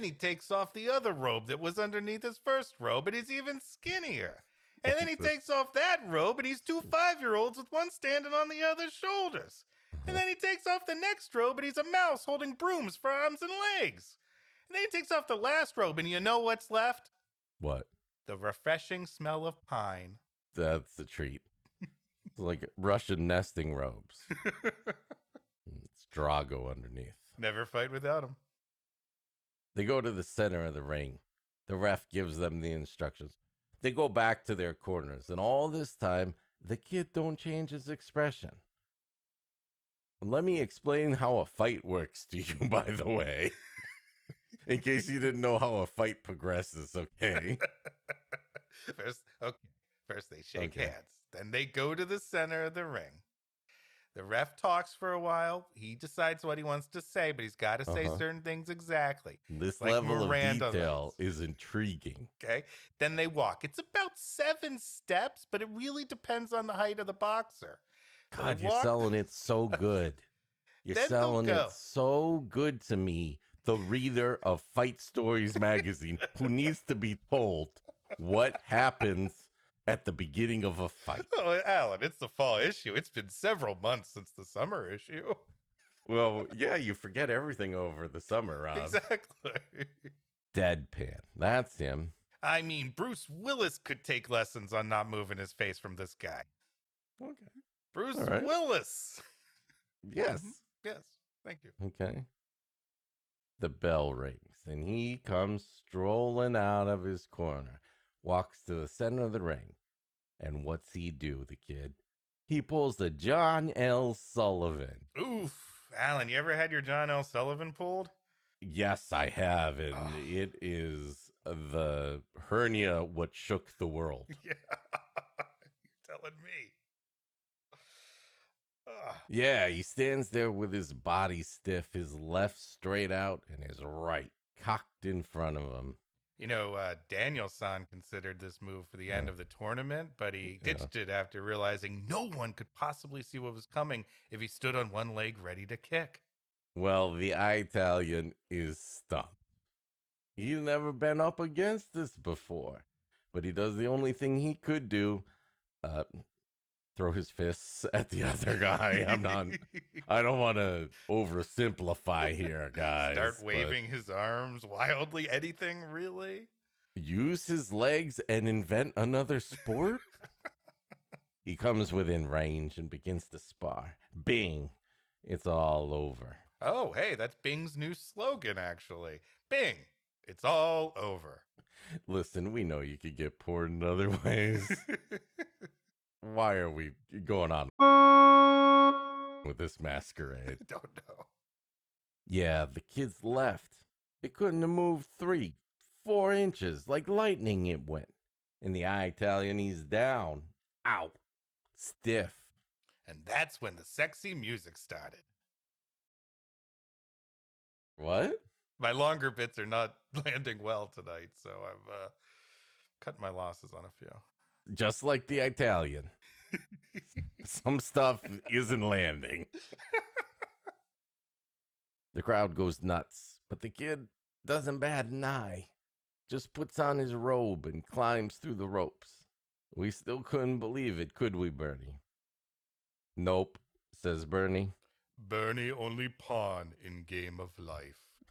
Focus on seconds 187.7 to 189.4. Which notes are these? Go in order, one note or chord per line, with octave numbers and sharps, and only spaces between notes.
C#4 C#6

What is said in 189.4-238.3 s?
with this masquerade? I don't know. Yeah, the kid's left. It couldn't have moved three, four inches. Like lightning it went. And the eye Italian, he's down. Out. Stiff. And that's when the sexy music started. What? My longer bits are not landing well tonight, so I've uh, cut my losses on a few. Just like the Italian. Some stuff isn't landing. the crowd goes nuts, but the kid doesn't bat an eye. Just puts on his robe and climbs through the ropes. We still couldn't believe it, could we, Bernie? Nope, says Bernie. Bernie only pawn in game of life.